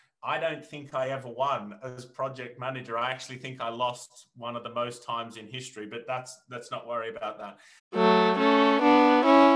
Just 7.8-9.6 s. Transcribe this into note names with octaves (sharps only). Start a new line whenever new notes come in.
F#3 A3
A3 C#4
B3 D4
C#4 E4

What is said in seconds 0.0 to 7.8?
I don't think I ever won as project manager. I actually think I lost one of the most times in history, but that's let's not worry about that.